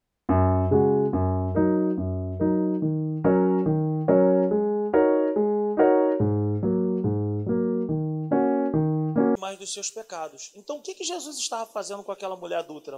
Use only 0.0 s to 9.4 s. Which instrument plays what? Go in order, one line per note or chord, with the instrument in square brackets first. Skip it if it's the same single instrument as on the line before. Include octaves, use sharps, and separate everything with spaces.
[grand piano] F#2
C#3 G#3 F#4
F#2
F#3 D#4 A#4
F#2
F#3 D#4 A#4
D#3
F#3 C#4 A#4 C#5
D#3
F#3 C#4 A#4 C#5
G#3
D#4 F#4 A#4 C#5
G#3
D#4 F#4 A#4 C#5
G#2
F#3 A#3
G#2
F#3 A#3
D#3
A#3 C#4 F#4
D#3
A#3 C#4 F#4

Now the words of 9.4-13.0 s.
mais dos seus pecados. Então, o que, que Jesus estava fazendo com aquela mulher adúltera?